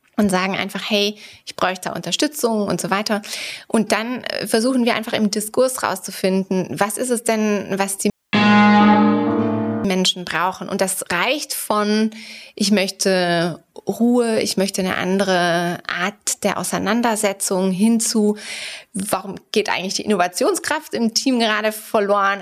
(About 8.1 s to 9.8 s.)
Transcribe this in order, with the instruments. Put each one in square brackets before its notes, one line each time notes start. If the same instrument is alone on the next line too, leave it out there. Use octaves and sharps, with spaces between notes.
[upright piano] A#2 [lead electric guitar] G#3
[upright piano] D4
A2